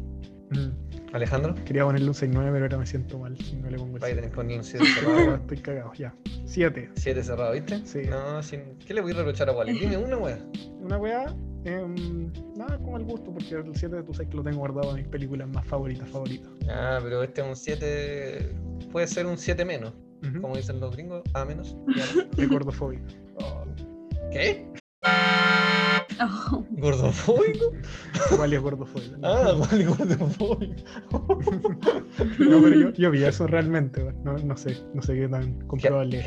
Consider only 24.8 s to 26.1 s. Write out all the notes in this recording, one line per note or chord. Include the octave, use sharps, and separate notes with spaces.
F3 G3 A4 F#5 C6 F6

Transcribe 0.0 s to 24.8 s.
Alejandro. Quería ponerle un 6-9, pero ahora me siento mal si no le pongo el Vaya, 7. tenés que ponerle un 7 cerrado. Estoy cagado, ya. 7. 7 cerrado, ¿viste? Sí. No, sin... ¿qué le voy a reprochar a Wally? Dime una wea. Una weá, em, nada como el gusto, porque el 7 tú sabes que lo tengo guardado en mis películas más favoritas, favoritas. Ah, pero este es un 7. Puede ser un 7 menos, Ujú. como dicen los gringos. A menos. Gordofóbico. Oh. ¿Qué?